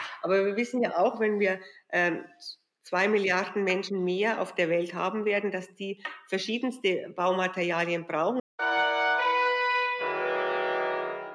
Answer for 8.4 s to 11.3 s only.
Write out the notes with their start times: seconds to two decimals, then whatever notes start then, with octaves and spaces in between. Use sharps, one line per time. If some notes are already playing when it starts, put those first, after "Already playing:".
8.60 E4 A#4 D5 F#5
9.19 B4
10.01 D#3 E3 F#3 G#3 A#3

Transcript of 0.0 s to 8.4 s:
Aber wir wissen ja auch, wenn wir ähm, zwei Milliarden Menschen mehr auf der Welt haben werden, dass die verschiedenste Baumaterialien brauchen.